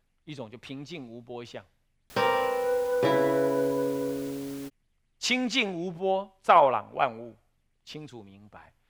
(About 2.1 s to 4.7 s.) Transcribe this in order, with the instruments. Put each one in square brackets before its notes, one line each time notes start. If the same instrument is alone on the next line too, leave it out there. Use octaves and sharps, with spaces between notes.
[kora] C4 A#4 D5 [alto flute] B4
[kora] C#3 E4